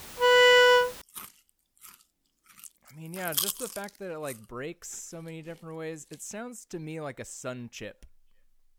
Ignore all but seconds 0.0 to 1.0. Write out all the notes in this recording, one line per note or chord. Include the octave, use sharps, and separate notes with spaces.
B4